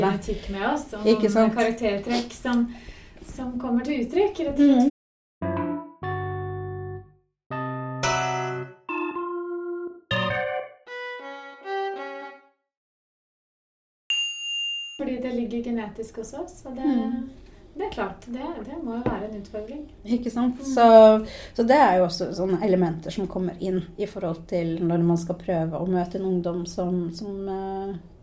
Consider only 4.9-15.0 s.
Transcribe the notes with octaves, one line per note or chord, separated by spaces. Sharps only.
F#2 F3 E4
D4 E5 B5
G1 F#4 A6
C3 D#5 A5
F#3 D5 E5 B5
D#4 F4 A5
F4
A#2 F#3 D5 A#5 C6 D#6
C5 D5 F#5
B4
C#4
G4
C#4
F7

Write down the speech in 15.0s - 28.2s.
fordi det ligger genetisk hos oss. Og det, Mhm. det er klart, det, det må jo være en utfordring. Ikke sant? Så, så det er jo også sånne elementer som kommer inn i forhold til når man skal prøve å møte en ungdom som, som uh,